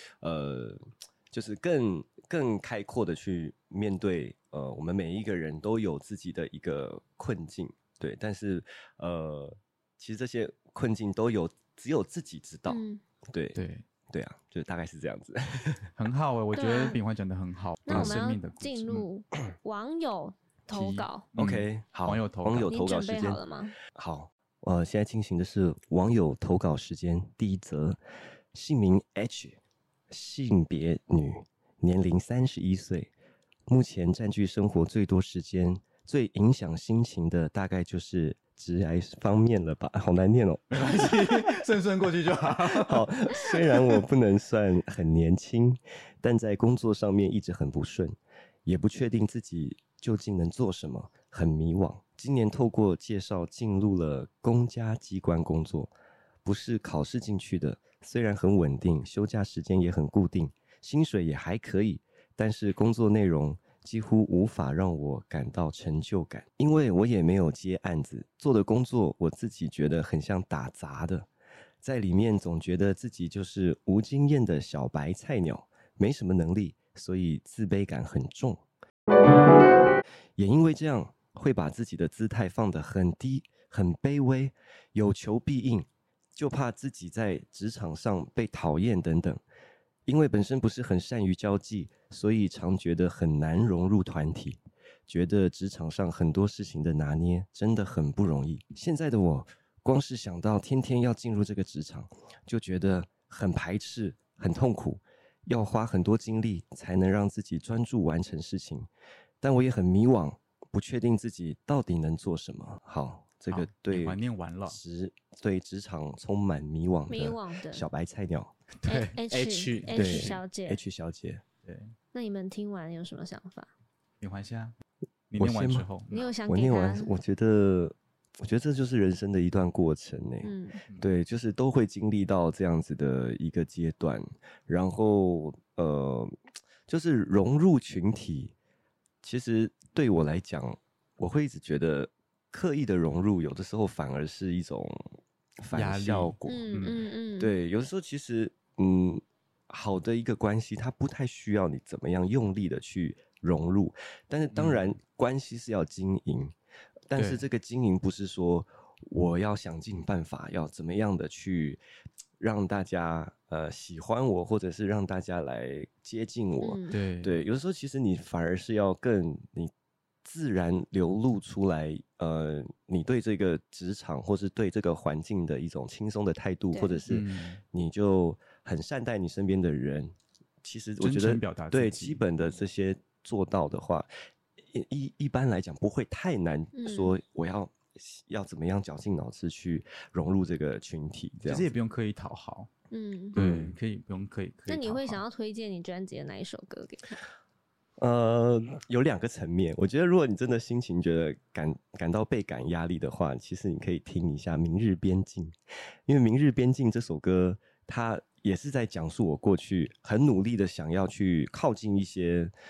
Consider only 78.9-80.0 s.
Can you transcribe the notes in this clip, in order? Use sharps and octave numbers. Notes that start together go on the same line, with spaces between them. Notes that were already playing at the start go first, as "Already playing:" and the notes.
G#3 F#4 B4 C#5 D5
D3 B3 D4
F#3 B3 E4 G#4
F#4 C5
G4